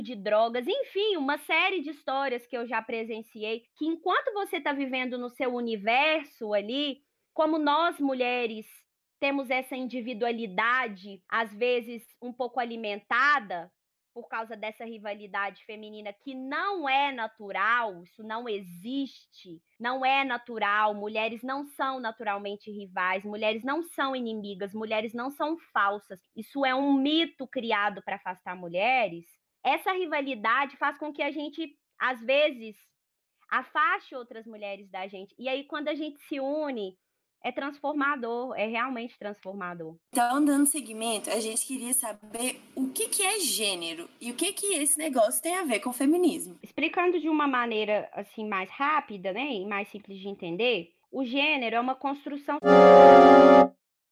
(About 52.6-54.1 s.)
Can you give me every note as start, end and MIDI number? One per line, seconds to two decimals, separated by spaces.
52.65 53.61 54
52.65 53.61 60
52.65 53.61 61
52.65 53.61 68
52.65 53.61 74
52.65 53.61 77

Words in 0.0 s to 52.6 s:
de drogas, enfim, uma série de histórias que eu já presenciei. Que enquanto você está vivendo no seu universo ali, como nós mulheres temos essa individualidade, às vezes um pouco alimentada por causa dessa rivalidade feminina que não é natural, isso não existe, não é natural. Mulheres não são naturalmente rivais, mulheres não são inimigas, mulheres não são falsas. Isso é um mito criado para afastar mulheres. Essa rivalidade faz com que a gente, às vezes, afaste outras mulheres da gente. E aí, quando a gente se une é transformador, é realmente transformador. Então, dando seguimento, a gente queria saber o que, que é gênero e o que, que esse negócio tem a ver com feminismo. Explicando de uma maneira assim mais rápida, né, e mais simples de entender, o gênero é uma construção